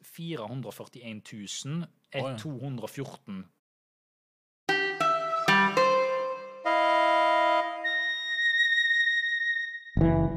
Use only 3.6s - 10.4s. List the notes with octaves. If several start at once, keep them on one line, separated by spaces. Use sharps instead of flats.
G4
E5
G3
C5
E4 D#5 F5
A#6
F#1 E3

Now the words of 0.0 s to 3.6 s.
441 214